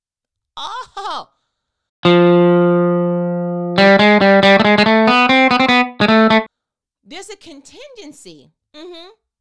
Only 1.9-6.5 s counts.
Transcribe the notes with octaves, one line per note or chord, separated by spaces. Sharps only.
F3
G3
G#3
G3
G3
A3
G#3
G#3
A3
B3
C4
B3
C4
B3
G#3
A3
A3